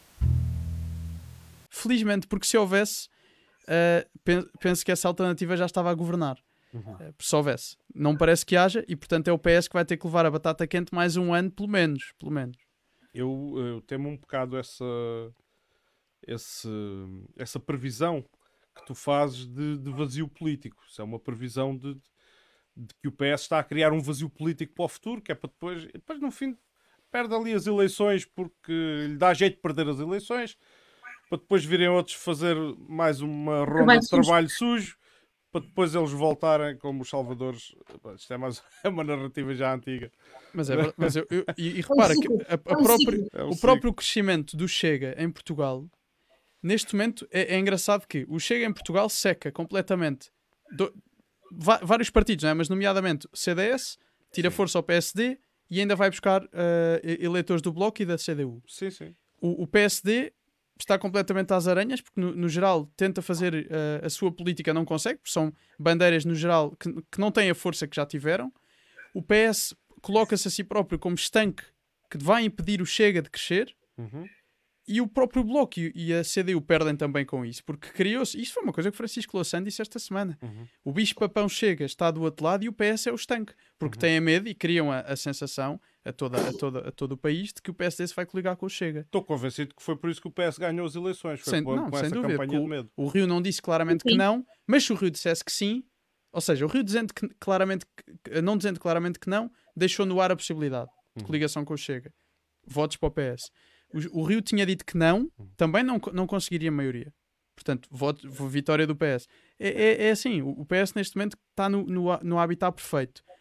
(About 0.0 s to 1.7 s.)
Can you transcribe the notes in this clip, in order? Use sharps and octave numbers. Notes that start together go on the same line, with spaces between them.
E2 B2